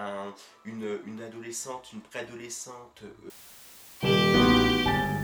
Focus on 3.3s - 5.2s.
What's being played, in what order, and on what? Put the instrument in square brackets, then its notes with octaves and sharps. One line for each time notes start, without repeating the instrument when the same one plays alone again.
[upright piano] D#1 E7 F#7 [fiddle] G4
[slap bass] A1 E3 [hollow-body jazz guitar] B3 [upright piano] D#4 F#4 C6
[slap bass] G1 G#2 [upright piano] G#5 A6